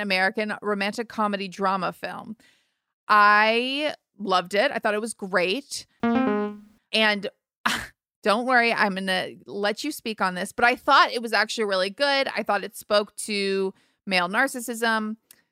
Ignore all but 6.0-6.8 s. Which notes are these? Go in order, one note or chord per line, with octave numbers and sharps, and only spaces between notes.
A#3
C4
G#3